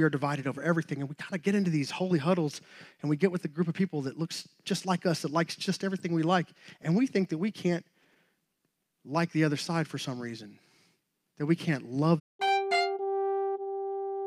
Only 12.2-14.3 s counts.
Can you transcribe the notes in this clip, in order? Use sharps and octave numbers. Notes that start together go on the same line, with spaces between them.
G4 G5
F5
G4
G4